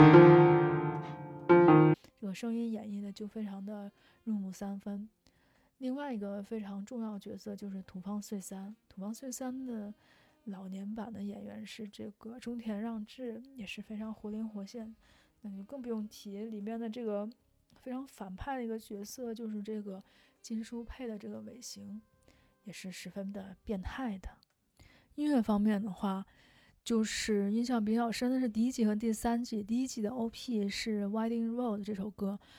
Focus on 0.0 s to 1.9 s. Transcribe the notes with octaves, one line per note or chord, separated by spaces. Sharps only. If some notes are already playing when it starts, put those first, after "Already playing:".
Already playing: D3 D#3
F3
F3
D#3